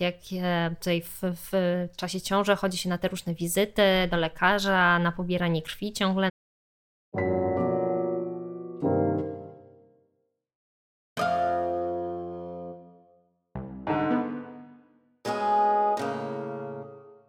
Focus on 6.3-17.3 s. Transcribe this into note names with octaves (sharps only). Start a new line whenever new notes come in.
G#1 F#2 A#2 D3 F#3 B6
B2 F3 D6
G2 C3 D#3 A#3 C4
F2 D#5 F5
C2
G#2 D3
B3
D2 G#3 B3 C#4 G#4
A2 C#3 A#3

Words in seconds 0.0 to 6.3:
jak e, tutaj w, w czasie ciąży chodzi się na te różne wizyty do lekarza, na pobieranie krwi ciągle,